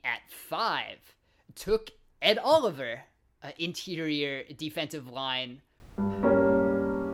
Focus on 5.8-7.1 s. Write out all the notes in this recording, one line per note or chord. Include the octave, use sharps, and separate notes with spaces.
G2
G3 A#3 C#4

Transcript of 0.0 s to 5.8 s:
at five took Ed Oliver, uh, interior defensive line